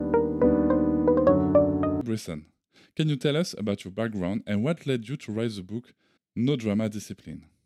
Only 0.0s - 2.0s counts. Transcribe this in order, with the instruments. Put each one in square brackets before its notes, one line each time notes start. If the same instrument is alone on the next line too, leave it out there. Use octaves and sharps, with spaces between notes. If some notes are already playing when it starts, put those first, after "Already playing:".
Already playing: [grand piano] D#2 D#3 G3 B3 D4
[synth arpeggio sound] A#4
[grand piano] D#2 D#3 G3 B3 D4 [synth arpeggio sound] B4
[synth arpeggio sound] C5
B4
C5
[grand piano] F#2 D3 F#3 [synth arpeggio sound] C#5
[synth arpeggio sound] D5
D#5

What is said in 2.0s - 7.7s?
Bryson, can you tell us about your background and what led you to write the book No Drama Discipline?